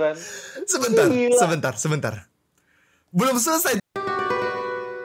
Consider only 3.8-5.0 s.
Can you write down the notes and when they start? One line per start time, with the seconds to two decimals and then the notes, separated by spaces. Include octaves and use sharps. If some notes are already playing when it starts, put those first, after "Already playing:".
3.96 G4
4.07 F#4
4.19 D5
4.30 B4
4.42 F#4